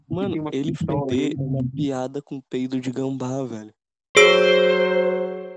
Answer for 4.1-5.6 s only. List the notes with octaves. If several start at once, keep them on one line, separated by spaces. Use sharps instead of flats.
F#3 G#4 C5 E6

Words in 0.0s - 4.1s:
Mano, ele pistola feder é uma piada com peido de gambá, velho.